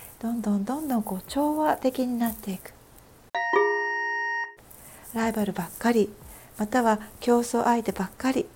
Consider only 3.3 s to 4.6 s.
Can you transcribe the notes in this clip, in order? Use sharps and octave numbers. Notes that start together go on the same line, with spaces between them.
F5 A#5 A#6
F4 G#4